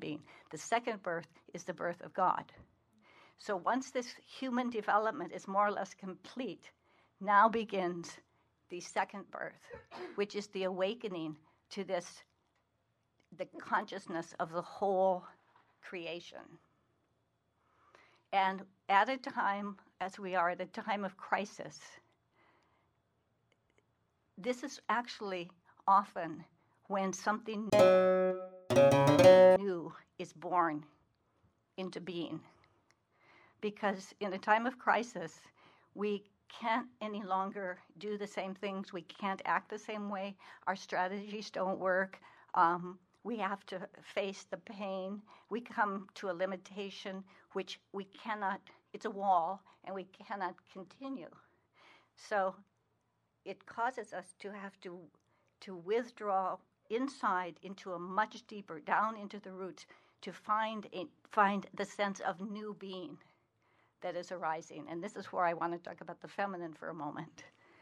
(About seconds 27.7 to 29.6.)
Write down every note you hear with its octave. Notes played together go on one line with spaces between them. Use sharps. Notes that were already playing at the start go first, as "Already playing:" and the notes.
G#3
F#3
B2
C#3
C#3
D3
F3
F#3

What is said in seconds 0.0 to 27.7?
being. The second birth is the birth of God. So once this human development is more or less complete, now begins the second birth, which is the awakening to this the consciousness of the whole creation. And at a time, as we are at a time of crisis, this is actually often when something